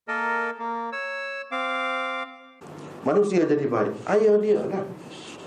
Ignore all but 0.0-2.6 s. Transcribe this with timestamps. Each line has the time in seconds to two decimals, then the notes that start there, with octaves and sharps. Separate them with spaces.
0.08 A#3 A4 A#4 D#5
0.59 A#3
0.92 C#5 E6
1.52 C4 F5 D6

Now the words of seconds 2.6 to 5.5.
Manusia jadi baik. Ayah dia kan?